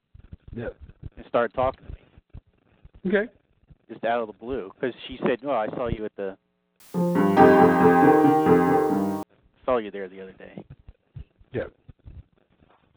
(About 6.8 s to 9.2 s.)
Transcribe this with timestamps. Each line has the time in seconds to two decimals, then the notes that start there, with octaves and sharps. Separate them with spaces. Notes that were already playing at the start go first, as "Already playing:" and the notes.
6.94 F3
7.15 G2
7.37 F2 D#4 G4
7.59 F2
7.80 F2
8.02 D#3
8.24 D#3
8.46 F2
8.67 D#3
8.90 G2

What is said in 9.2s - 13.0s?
saw you there the other day," Yeah.